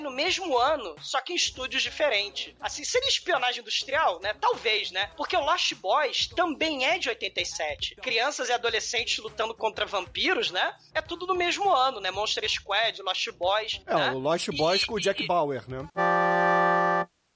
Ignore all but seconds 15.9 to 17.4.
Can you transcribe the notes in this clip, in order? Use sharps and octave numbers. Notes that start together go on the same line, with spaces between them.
F3 G4 D5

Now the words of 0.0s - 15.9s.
no mesmo ano, só que em estúdios diferentes. Assim, seria espionagem industrial, né? Talvez, né? Porque o Lost Boys também é de 87. Crianças e adolescentes lutando contra vampiros, né? É tudo no mesmo ano, né? Monster Squad, Lost Boys. É, né? o Lost Boys com o Jack Bauer, né?